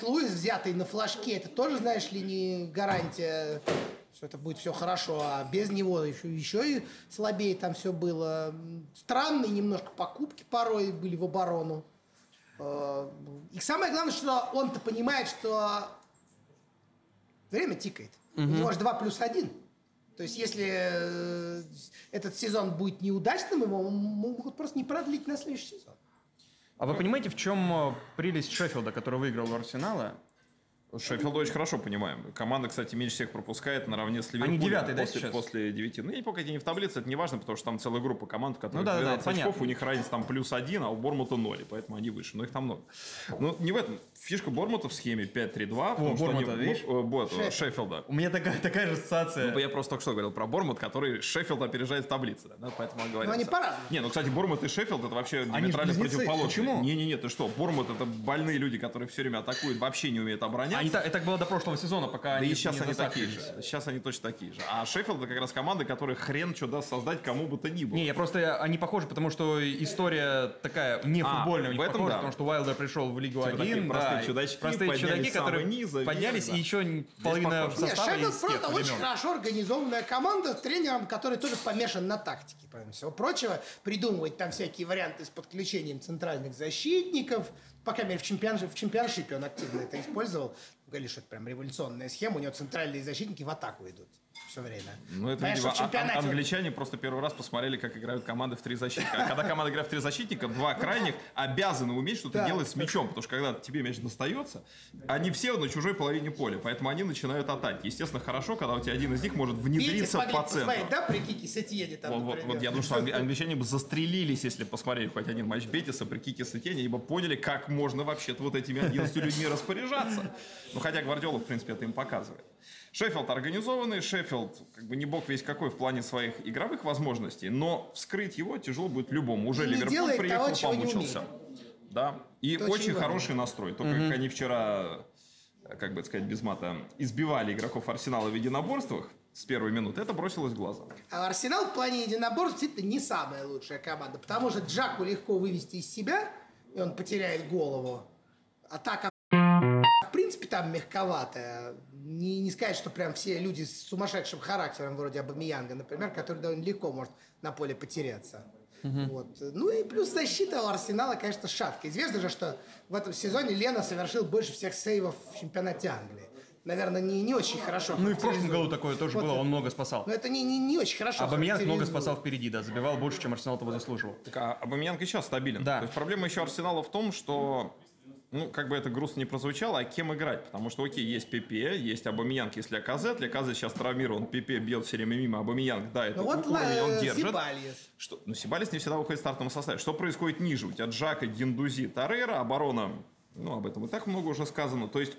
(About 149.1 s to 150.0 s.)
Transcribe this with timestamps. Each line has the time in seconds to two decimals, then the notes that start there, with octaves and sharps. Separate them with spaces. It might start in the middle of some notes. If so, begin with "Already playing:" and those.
149.33 F3
149.62 B2
149.84 A#5